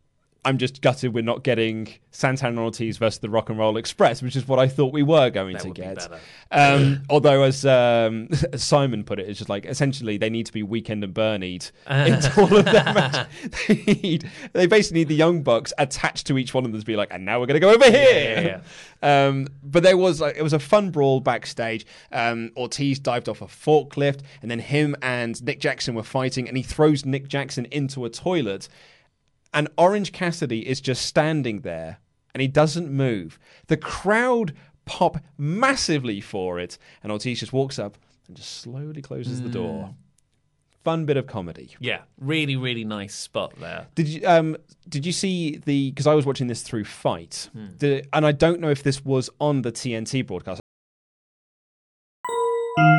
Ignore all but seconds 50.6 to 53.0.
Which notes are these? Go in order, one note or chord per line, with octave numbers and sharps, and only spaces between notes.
A#4 B5
D#3 F5